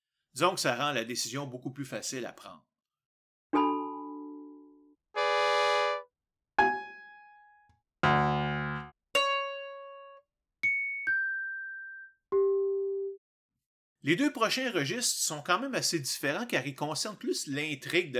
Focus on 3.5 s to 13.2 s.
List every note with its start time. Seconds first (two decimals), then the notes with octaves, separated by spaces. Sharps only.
3.53 D4 F#4 A4 G#5 A5 B5
5.15 G#4 B4 D5
6.59 G#5
8.03 D2
9.15 C#5
10.63 C#7
11.07 G6
12.32 G4